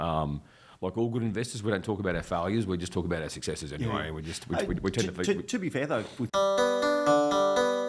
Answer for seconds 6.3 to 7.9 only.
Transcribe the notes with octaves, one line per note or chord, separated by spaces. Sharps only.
G3
B3
D4
D3
G3
B3